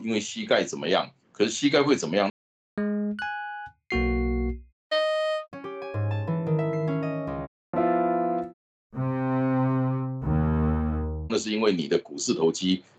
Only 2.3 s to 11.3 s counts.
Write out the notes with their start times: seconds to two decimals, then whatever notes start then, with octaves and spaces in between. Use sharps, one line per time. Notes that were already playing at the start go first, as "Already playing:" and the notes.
2.78 G#3
3.19 G#5 F#6
3.91 B1 A#3 F#4 C7
4.92 D#5
5.53 C#4
5.64 G4
5.82 G#5
5.94 G#2
6.11 A5
6.27 E3
6.46 D#3
6.59 E5
6.73 C7
6.88 C#4
7.03 D#5
7.27 C#2
7.73 F3 B3 E4 F4
8.97 C3
10.23 D#2